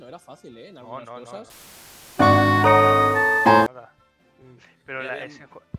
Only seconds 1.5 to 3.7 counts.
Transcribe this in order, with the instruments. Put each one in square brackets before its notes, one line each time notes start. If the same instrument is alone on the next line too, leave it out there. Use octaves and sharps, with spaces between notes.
[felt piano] G#1 D4 F#5 [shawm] F#4 [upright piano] D5 C#6
[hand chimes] A4 C#5 C#7 [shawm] D#5 [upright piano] A#5
[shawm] A5
[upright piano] A2 [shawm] C5 [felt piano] C#5 G#5 A#5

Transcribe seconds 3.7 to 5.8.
nada. Mm. Pero la- ese, ju-